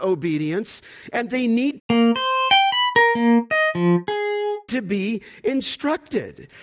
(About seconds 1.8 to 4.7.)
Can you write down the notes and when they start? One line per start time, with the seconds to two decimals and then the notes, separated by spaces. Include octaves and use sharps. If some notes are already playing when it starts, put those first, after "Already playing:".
1.90 A#3
2.16 C5
2.51 G5
2.72 B5
2.96 A#4
3.15 A#3
3.51 D#5
3.75 F3
4.08 G#4